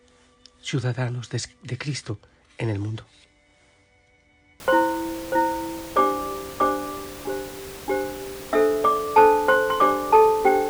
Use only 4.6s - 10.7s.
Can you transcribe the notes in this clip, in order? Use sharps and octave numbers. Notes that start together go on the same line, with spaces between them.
E4 C5 C6
E4 C5
D4 G4 C5 D5 D6
D4 G4 C5 D5 D6
D4 G4 C5
D4 G4 C5
D4 A4 C5 E5 E6
D5 D6
D4 A4 C5 A5
C5 C6
C6
D4 G4 C5 D5 D6
A4 A5
D4 G4 C5 G5